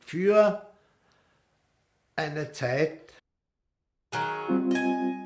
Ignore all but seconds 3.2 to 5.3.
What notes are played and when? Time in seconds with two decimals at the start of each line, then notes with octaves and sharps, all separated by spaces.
4.12 D#3 F#3 G#4
4.49 G3 C4 F4
4.71 D#5 G#5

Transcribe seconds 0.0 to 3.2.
für eine Zeit,